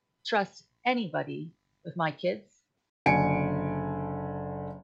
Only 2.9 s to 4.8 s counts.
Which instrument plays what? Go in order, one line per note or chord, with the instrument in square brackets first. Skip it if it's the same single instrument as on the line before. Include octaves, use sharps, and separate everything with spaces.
[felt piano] F#1 D3 G#5 C#7 D7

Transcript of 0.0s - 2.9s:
trust anybody with my kids.